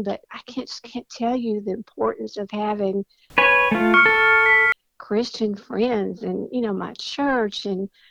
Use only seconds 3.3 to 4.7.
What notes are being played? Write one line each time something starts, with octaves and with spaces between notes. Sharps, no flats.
B4 C#5 G#5
A3 F4
C#6 F6 C#7
A4
B6